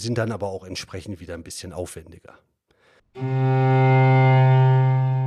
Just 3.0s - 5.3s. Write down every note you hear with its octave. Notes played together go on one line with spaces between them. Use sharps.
C3